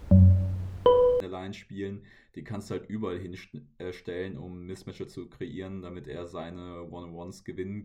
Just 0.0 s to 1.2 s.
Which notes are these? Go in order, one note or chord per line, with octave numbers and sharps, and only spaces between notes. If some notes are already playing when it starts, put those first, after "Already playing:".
F#2
B4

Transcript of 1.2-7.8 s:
der Line spielen. Die kannst du halt überall hinstellen, um Mismatches zu kreieren, damit er seine One-on-Ones gewinnen